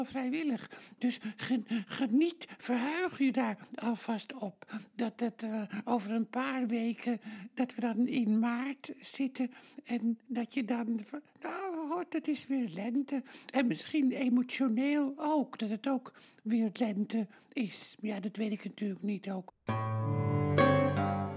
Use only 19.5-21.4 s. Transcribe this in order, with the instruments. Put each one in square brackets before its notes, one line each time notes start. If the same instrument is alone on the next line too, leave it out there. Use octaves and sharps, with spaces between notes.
[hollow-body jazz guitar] A2
[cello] G2 D3
[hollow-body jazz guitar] C4 C#5
G2 F5